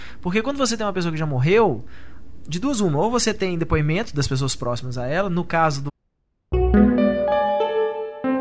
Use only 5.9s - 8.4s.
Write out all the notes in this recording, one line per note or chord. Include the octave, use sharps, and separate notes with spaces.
B1 F#4
G#3 B3
D5
D5 G#5
A4
C4